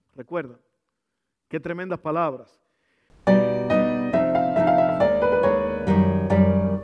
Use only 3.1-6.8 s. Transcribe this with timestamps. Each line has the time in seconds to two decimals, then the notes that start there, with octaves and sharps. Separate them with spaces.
3.27 B2 G3 B3 D#4 D5
3.70 B2 G3 B3 D#4 D#5
4.13 C3 F3 A3 C4 D#4 E5
4.35 F5
4.56 C3 F3 A3 C4 D#4 E5
4.67 F5
4.78 E5
4.89 E5
5.00 D#2 D#3 G#3 D5
5.22 B4
5.32 B4
5.43 D#2 D#3 G#3 C#5
5.87 F#2 D#3 G3
6.30 F#2 D#3 G3 D5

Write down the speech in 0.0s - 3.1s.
Recuerda, qué tremendas palabras.